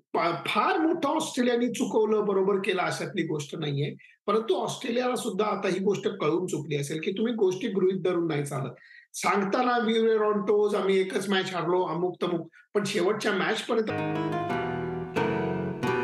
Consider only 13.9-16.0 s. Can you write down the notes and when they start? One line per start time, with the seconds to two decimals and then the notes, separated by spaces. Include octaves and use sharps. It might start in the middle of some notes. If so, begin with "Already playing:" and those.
Already playing: G#2 D#3 G#3
13.98 D#4
14.15 E4
14.32 F4
14.49 E2 B2 G3
15.16 F#2 C#3 E3 A3 A#4
15.83 B2 G3